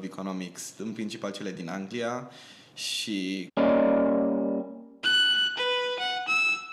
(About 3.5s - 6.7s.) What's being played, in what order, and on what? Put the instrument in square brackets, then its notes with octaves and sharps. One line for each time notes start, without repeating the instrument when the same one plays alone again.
[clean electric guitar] G3 A#3 C#4 D5 D#5
[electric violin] F#6
B4
F#5
E6